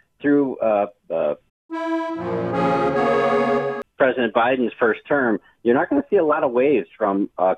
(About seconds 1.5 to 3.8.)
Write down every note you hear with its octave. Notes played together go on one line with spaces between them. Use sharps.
E4
F#2 A#2 F3
D#2 C#3 F3 C#4 G#4
C#3 A#3 B3 G#4 C#5